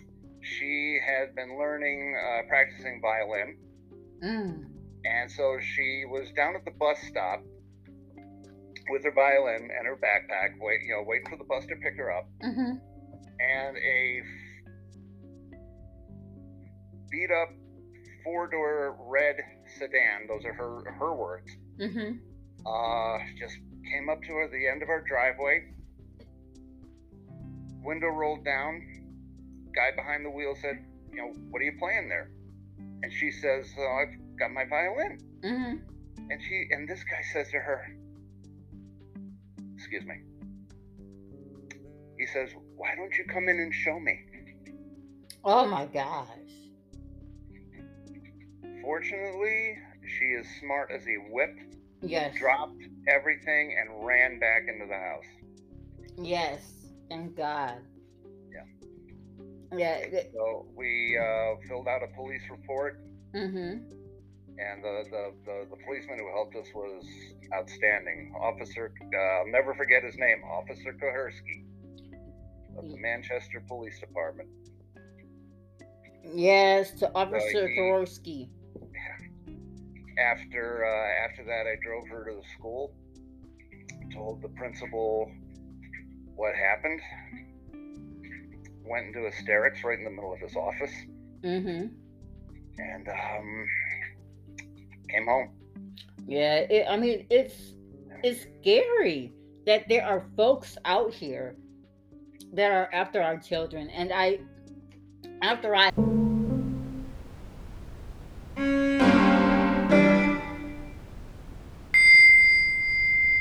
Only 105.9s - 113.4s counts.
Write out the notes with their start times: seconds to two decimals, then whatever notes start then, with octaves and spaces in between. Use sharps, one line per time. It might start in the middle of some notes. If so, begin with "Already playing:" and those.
105.97 C#2 A3 A#4
106.47 C2 C4
108.57 C#4
109.00 G2 A#3 C4
109.89 E3 G3 D4
111.94 C7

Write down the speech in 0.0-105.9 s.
She had been learning, uh, practicing violin. mm. And so she was down at the bus stop with her violin and her backpack, wait, you know, waiting for the bus to pick her up. mm-hmm And a beat up four door red sedan, those are her her words, mm-hmm uh, just came up to her at the end of our driveway. Window rolled down. Guy behind the wheel said, "You know, what are you playing there?" And she says, oh, "I've got my violin." mm-hmm And she and this guy says to her, "Excuse me." He says, "Why don't you come in and show me?" oh my gosh Fortunately, she is smart as a whip. yes Dropped everything and ran back into the house. yes thank god Yeah. yeah So we uh, filled out a police report, mm-hmm and the, the, the, the policeman who helped us was outstanding. Officer, uh, I'll never forget his name, Officer Kohersky of the Manchester Police Department. yes to officer he- Kowarski. After uh, after that, I drove her to the school, told the principal what happened, went into hysterics right in the middle of his office, mm-hmm and um, came home. Yeah, it, I mean it's it's scary that there are folks out here that are after our children, and I, after I